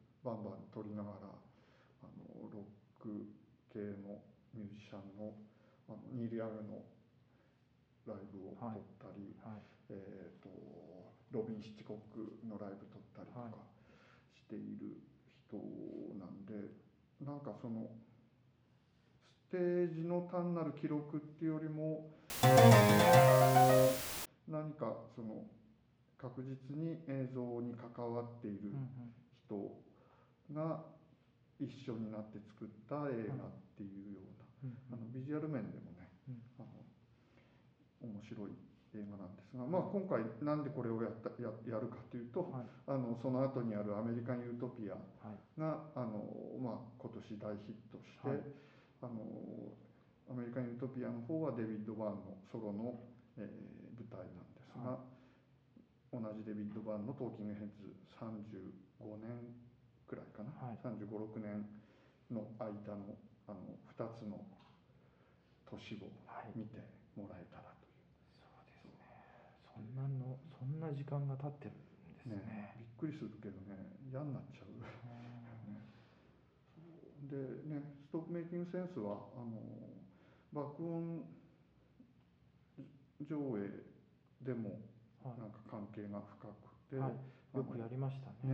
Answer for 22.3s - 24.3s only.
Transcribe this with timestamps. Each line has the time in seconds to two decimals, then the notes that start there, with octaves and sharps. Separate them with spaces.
22.43 C3 C4 F#5
22.57 A#2 A#3 F#5
22.71 G#2 G#3 D#5
22.89 D#3
22.99 F2 F3
23.07 F#5
23.13 C3 C4 F5
23.27 D#5
23.41 F5
23.55 F#5
23.69 D#5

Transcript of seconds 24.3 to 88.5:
何かその確実に映像に関わっている人が一緒になって作った映画っていうような、うんあのビジュアル面でもねうん。あの面白い映画なんですが、まあ、今回なんでこれをやったややるかというと、はい。あのその後にある「アメリカン・ユートピアはい。が」あの、まあ、今年大ヒットして、はい。あのアメリカン・ユートピアの方はデビッド・バーンのソロの、えー舞台なんですが、は 同じデビッド・バーンのトーキングヘッズ35年 くらいかな、はい。3 5 6年 の間のあの2つの 年をはい。見てもらえたらとそうですね。そんなのそんな時間が経ってるんですいうね。ね。びっくりするけどね嫌になっちゃう。でねストップメイキングセンスはあの爆音上映でもはなんか関係が深くて、い、はい、よくやりましたね。